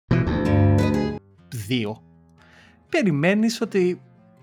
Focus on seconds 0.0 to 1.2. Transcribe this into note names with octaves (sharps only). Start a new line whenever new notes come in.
B2 E3
D2
G2 D3
B4 C#5 D#5
G#4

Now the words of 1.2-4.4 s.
2, περιμένεις ότι